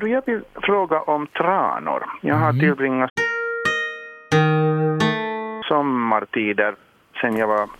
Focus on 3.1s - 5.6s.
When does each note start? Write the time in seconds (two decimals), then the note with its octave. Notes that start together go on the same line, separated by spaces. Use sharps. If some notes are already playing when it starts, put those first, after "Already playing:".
3.17 A#4
3.65 D#5
4.32 D#3
5.00 A3